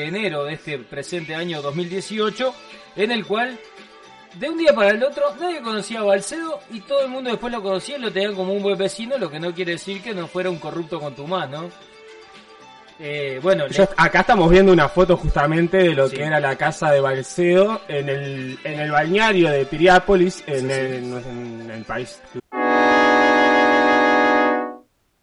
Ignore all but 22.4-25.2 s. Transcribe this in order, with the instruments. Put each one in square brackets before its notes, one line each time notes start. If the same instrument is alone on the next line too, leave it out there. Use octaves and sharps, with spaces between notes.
[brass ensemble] B3 D4 D#4 F#4 G#4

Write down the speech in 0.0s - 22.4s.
enero de este presente año 2018, en el cual de un día para el otro nadie conocía a Balcedo y todo el mundo después lo conocía y lo tenían como un buen vecino, lo que no quiere decir que no fuera un corrupto contumaz, ¿no? Eh, bueno, Yo- acá estamos viendo una foto justamente de lo Sí. que era la casa de Balcedo en el, en el balneario de Piriápolis, en, el, en el país de